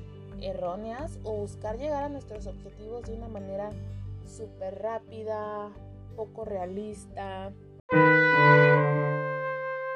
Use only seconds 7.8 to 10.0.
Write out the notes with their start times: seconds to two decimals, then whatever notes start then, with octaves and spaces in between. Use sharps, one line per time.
7.92 D#3 B4
8.36 D3
8.77 C5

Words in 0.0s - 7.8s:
erróneas o buscar llegar a nuestros objetivos de una manera súper rápida, poco realista,